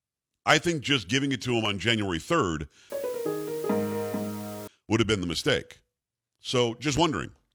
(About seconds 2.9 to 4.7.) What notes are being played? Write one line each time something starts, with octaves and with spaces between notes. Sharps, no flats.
C#5
B4
A#4
D#3 G#4
A#4
G#4
G#2 A#4
A#4
G#2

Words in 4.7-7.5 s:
would have been the mistake. So just wondering.